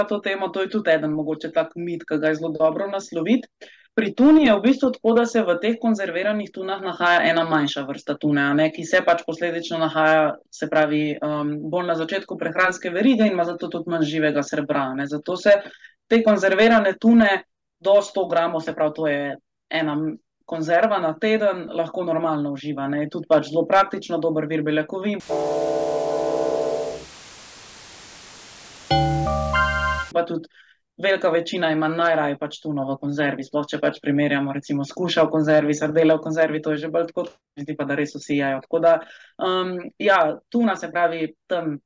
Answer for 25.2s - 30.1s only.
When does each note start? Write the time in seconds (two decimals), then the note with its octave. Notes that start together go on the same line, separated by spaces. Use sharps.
25.29 C2 D3 E3
28.91 C#2 D3 E4 C#5 G5
29.25 D2 D#5 D6
29.53 C6 F6 G6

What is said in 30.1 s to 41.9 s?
pa tudi velika večina ima najraje pač tuno v konzervi. Sploh če pač primerjamo, recimo, skuša v konzervi, sardele v konzervi, to je že bolj tako, zdi pa, da res vsi jajo. Tako da, um, ja, tuna se pravi tam